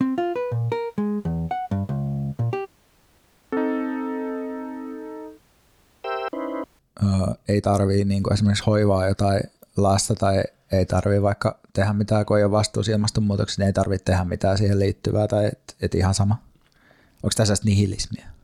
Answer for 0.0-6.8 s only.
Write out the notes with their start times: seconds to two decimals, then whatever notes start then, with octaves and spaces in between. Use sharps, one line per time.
0.01 C4
0.18 F4
0.36 B4
0.52 A#2
0.72 A#4
0.98 G#3
1.25 E2
1.51 F#5
1.71 G2
1.89 C#2
2.39 A#2
2.53 G4
3.52 C4 D#4 A4
6.04 G4 A#4 C5 E5 G5 E6
6.33 C#4 D#4 E4 B4 C5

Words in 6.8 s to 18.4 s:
ö, ei tarvii niin kuin esimerkiksi hoivaa jotain lasta tai ei tarvii vaikka tehdä mitään, kun ei ole vastuus ilmastonmuutoksen, niin ei tarvitse tehdä mitään siihen liittyvää, tai et, et ihan sama. Onko tässä nihilismiä?